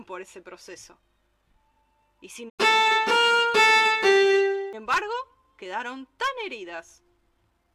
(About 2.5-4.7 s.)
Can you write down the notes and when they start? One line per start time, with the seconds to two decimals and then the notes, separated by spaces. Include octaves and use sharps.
2.59 A4
3.07 A#4
3.54 A4
4.02 G4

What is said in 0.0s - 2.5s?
por ese proceso. Y sin